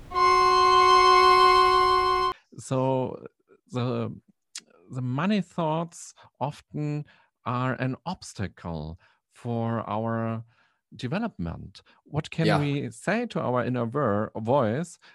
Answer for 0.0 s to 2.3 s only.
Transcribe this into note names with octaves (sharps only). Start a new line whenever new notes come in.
F#4 C6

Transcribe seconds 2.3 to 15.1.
So the the money thoughts often are an obstacle for our development. What can yeah. we say to our inner voice